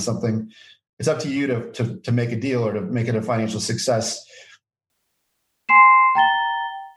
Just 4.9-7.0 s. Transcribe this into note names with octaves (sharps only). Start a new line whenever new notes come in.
G#5 C6 C7 E7
G5 A#5 A6 G7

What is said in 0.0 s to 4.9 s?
something, it's up to you to, to to make a deal or to make it a financial success.